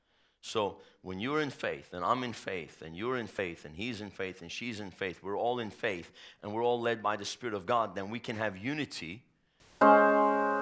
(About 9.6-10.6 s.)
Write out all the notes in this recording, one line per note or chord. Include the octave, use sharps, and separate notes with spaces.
G#3 C#4 C5